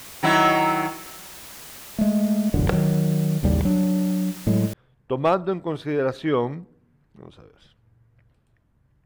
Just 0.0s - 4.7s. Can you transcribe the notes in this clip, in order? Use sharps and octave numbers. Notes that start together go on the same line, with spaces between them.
D#3 F#3 E4
G#3 A3
E1 A1 F#2 D3
D#3 F#3
A1 D#2 C#3 G3
F#3 D4
A2 F#3 G#3